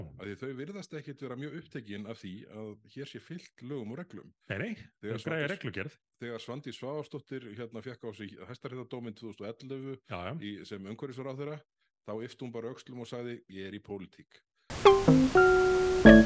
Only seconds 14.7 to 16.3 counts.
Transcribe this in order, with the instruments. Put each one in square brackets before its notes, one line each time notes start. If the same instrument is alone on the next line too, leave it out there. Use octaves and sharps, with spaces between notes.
[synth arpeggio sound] G4 G5 C6
[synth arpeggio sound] D#3 [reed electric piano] C4
[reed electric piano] F#4 F6
[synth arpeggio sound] G#1 C#5 D5 [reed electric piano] A3 E4 G#6